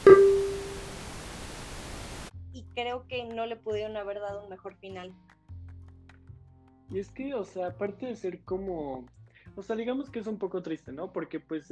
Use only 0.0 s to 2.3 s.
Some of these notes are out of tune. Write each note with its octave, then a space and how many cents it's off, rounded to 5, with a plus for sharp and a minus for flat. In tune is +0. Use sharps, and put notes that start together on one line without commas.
G4 +10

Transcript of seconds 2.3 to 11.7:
y creo que no le pudieron haber dado un mejor final. Y es que, o sea, aparte de ser como, o sea, digamos que es un poco triste, ¿no? Porque pues